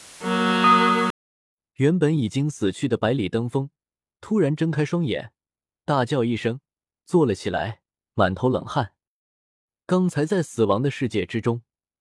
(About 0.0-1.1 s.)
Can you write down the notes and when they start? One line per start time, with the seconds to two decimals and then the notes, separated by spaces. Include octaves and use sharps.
0.23 F#3 A#3
0.64 D#6